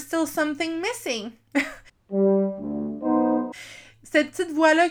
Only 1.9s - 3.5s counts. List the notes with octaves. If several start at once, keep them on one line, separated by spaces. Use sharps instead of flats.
G3
D2
B1 B3 D#4 C5